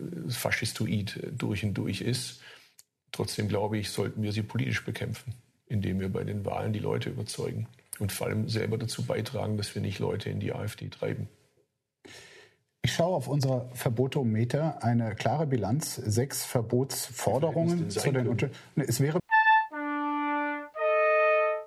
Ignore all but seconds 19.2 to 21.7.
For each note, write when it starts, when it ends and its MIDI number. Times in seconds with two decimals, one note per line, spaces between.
19.31 19.59 81
19.74 20.65 62
20.77 21.62 69
20.77 21.62 75